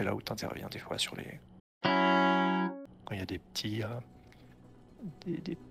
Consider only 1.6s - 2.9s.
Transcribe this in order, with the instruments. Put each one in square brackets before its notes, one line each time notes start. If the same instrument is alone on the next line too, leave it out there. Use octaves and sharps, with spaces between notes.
[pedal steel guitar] F#3 E4 [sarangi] C#4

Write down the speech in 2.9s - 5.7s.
quand il y a des petits, des,